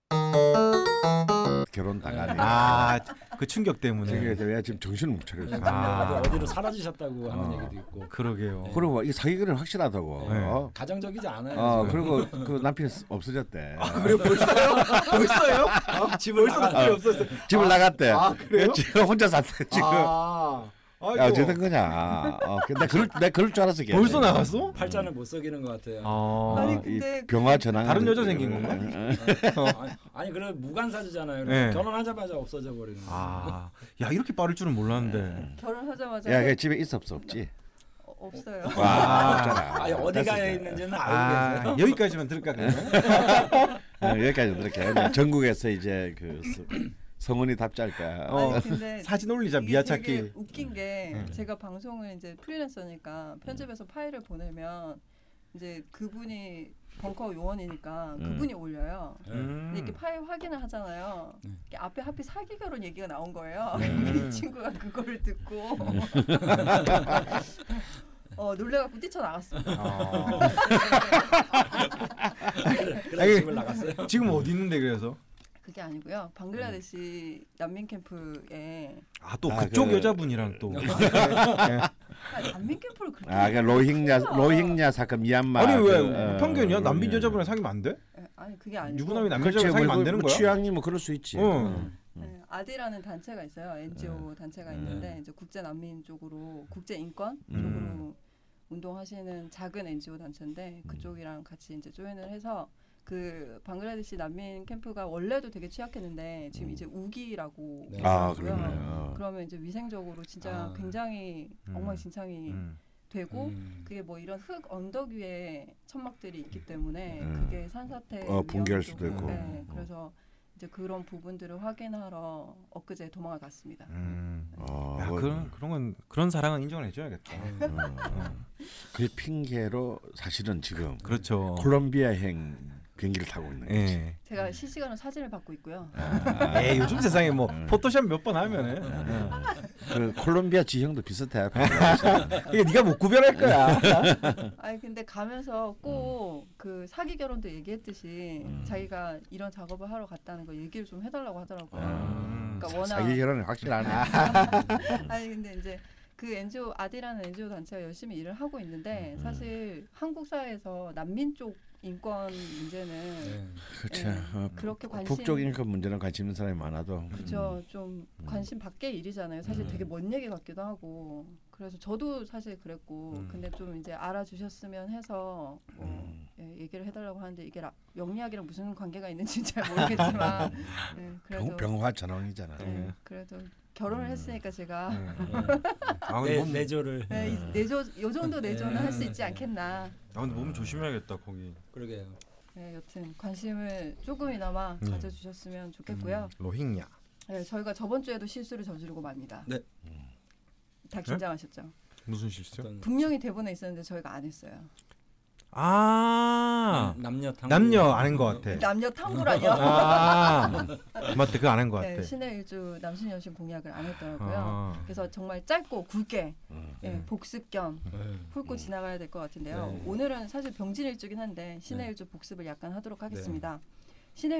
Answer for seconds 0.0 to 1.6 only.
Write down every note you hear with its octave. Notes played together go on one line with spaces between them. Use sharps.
D#3
D3
A3
F#4
A#4
E3
G#3
C#2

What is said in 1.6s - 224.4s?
결혼 당하니 아, 그 충격 때문에. 내가 지금 정신을 못 차려 아. 어디, 어디로 사라지셨다고 하는 어. 얘기도 있고. 그러게요. 그리고 이 사기 결혼 확실하다고 네. 어? 가정적이지 않아요. 어. 그리고 그 남편이 쓰- 없어졌대 그래 벌써요? 벌써요? 아, 집을 벌써 남편이 없었어. 집을 나갔대 아, 그래요? 지금 혼자 샀대 지금 아. 야 어쨌든 거냐 어, 근데 그럴 내가 그럴 줄 알았어 걔. 벌써 나갔어? 팔자는 못 속이는 것 같아요. 아, 아니, 이 근데 병화 전환 다른 여자 생긴 건가? 어, 아니, 아니 그래 무관사주잖아요. 네. 결혼하자마자 없어져 버리는. 거. 아, 야 이렇게 빠를 줄은 몰랐는데. 결혼하자마자 야, 그 집에 있어 없어 없지? 어, 없어요. 와, 없잖아. 아니 어디가. 있는지는 알고 아, 계세요. 여기까지만 들을까 그러면? 어, 여기까지 들을게. 전국에서 이제 그 서- 성은이 거야. 어. 사진 올리자 미아 찾기. 웃긴 게 음. 제가 방송을 이제 프리랜서니까 편집해서 파일을 보내면 이제 그분이 벙커 요원이니까 음. 그분이 올려요. 음. 이렇게 파일 확인을 하잖아요. 네. 이렇게 앞에 하필 사기 결혼 얘기가 나온 거예요. 음. 이 친구가 그거를 듣고 어 놀래갖고 뛰쳐나갔습니다. 아. 그래 아니, 집을 나갔어요. 지금 어디 있는데 그래서? 그게 아니고요. 방글라데시 난민 캠프에 아또 아, 그쪽 그- 여자분이랑 또. 아, 난민 캠프를 그렇게 아, 그 로힝야 로힝야 사건 미얀마. 아니 왜 그, 어, 편견이야? 로힝야. 여자분이랑 사귀면 안 돼? 예, 아니 그게 아니고 유부남이 그렇지. 여자분이랑 뭐, 사귀면 안 뭐, 되는 뭐 거야? 취향이 뭐 그럴 수 있지. 어. 네, 아디라는 단체가 있어요. NGO 단체가 있는데 이제 국제 난민 쪽으로 국제 인권 음. 쪽으로 운동하시는 작은 NGO 단체인데 그쪽이랑 같이 이제 조인을 해서 그 방글라데시 난민 캠프가 원래도 되게 취약했는데 지금 이제 우기라고 네. 아, 하더라고요. 그러네. 어. 그러면 이제 위생적으로 진짜 아. 굉장히 음. 엉망진창이 음. 되고 음. 그게 뭐 이런 흙 언덕 위에 천막들이 있기 때문에 음. 그게 산사태 어, 붕괴할 수도 있고. 네, 어. 그래서 이제 그런 부분들을 확인하러 엊그제 도망을 갔습니다. 음. 어, 야 뭐, 그런 그런 건 그런 사랑은 인정을 해줘야겠다. 어. 그 핑계로 사실은 지금 그렇죠. 콜롬비아행 비행기를 타고 있는 거지. 예. 제가 실시간으로 사진을 받고 있고요. 에 요즘 세상에 뭐 포토샵 몇번 하면은 그 콜롬비아 지형도 비슷해. 이게 네가 못 구별할 거야. 아니 근데 가면서 꼭그 사기 결혼도 얘기했듯이 자기가 이런 작업을 하러 갔다는 거 얘기를 좀 해달라고 하더라고요. 음. 그러니까 워낙 사기 결혼이 확실하네. 아니 근데 이제 그 NGO 아디라는 NGO 단체가 열심히 일을 하고 있는데 사실 한국 사회에서 난민 쪽 인권 문제는 네. 그렇죠. 네. 어, 그렇게 관심 북쪽 인권 문제는 관심 있는 사람이 많아도 그죠 좀 관심 밖의 일이잖아요. 사실 되게 먼 얘기 같기도 하고 그래서 저도 사실 그랬고 음. 근데 좀 이제 알아주셨으면 해서 뭐 음. 예, 얘기를 해달라고 하는데 이게 라, 명리학이랑 무슨 관계가 있는지 잘 모르겠지만 네, 그래도 병, 병화 전황이잖아. 네, 그래도 결혼을 했으니까 제가 아 근데 내, 몸, 내조를 네, 이 내조 요 정도 내조는 할수 있지 않겠나. 아 근데 몸 조심해야겠다 거기. 그러게요. 네, 여튼 관심을 조금이나마 네. 가져주셨으면 좋겠고요. 로힝야. 네, 저희가 저번 주에도 실수를 저지르고 맙니다. 네. 다 긴장하셨죠? 무슨 실수? 어떤 분명히 대본에 있었는데 저희가 안 했어요. 아아 남녀 탐구. 남녀 아는 것 같아. 남녀 탐구라뇨. 아 맞다 그거 아는 것 같아. 네, 신의 일주 남신 여신 공약을 안 했더라고요. 아. 그래서 정말 짧고 굵게 음. 예, 복습 겸 네. 훑고 지나가야 될것 같은데요. 네. 오늘은 사실 병진 일주긴 한데 신의 네. 일주 복습을 약간 하도록 하겠습니다. 신의